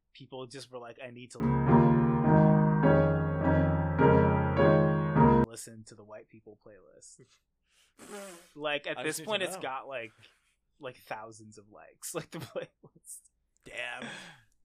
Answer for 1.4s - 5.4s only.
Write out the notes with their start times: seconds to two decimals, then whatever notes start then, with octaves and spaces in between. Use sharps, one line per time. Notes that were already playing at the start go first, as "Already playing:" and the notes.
Already playing: C#2 C#3 F3 A#3
1.66 D#2 C#3 A#3 F4
2.24 G#1 G#2 D#3
2.83 F2 D#3 C#4 G#4 C#5
3.41 F2 D#3 C#4
3.98 F2 C#3 G#3 C#4 A#4
4.57 D#3 G#3 F4 C#5
5.16 C#2 C#3 A#3 F4 A#4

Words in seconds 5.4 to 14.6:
listen to the white people playlist. like at I this point, it's got like like thousands of likes, like the playlist. Damn.